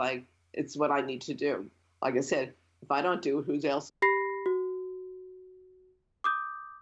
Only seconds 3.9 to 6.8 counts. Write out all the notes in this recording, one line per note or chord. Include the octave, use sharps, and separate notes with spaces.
G4 B5 A#6 C7
F#4
D6 D#6 G6